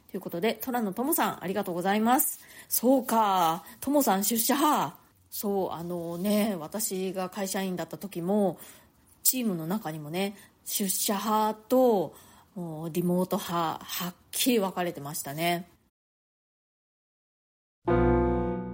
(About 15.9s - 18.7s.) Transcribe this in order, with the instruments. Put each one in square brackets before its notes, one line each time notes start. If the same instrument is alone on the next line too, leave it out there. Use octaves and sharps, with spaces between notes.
[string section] B1 [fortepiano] F3 B3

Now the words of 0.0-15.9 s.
ということで、虎野友さんありがとうございます。そうか、友さん出社派。そう、あのね、私が会社員だった時も、チームの中にもね、出社派とリモート派、はっきり分かれてましたね。